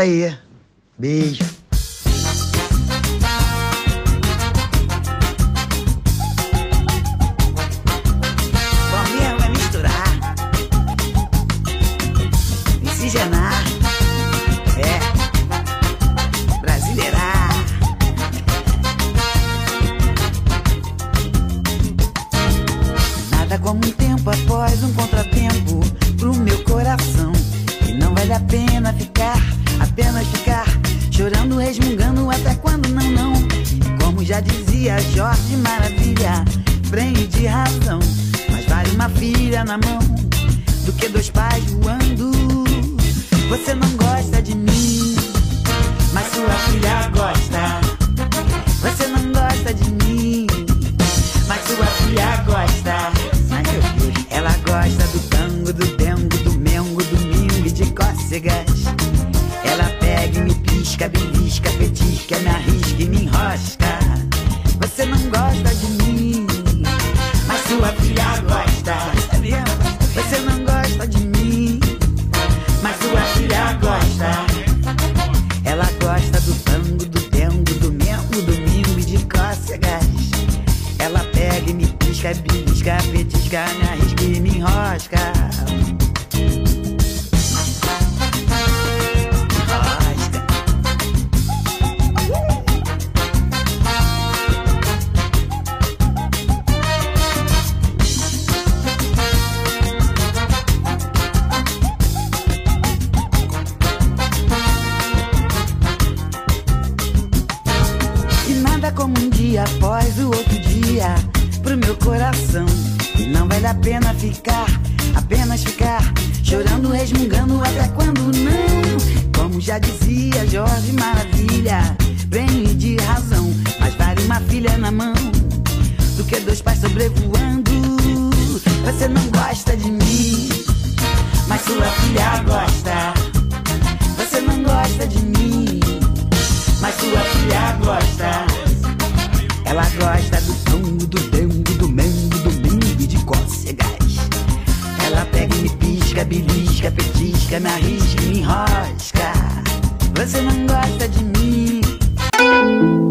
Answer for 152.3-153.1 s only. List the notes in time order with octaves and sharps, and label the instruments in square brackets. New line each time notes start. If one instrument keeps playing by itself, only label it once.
[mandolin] A4
[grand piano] C4 [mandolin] B4
[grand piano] A3
E3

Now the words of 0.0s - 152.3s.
aí. Beijo. E não vale a pena ficar, apenas ficar chorando, resmungando até quando não. Como já dizia Jorge Maravilha, bem de razão. Mas vale uma filha na mão do que dois pais sobrevoando. Você não gosta de mim, mas sua filha gosta. Você não gosta de mim, mas sua filha gosta. Ela gosta do tango, do dengo, do belisca, petisca, me arrisca me enrosca. Você não gosta de mim,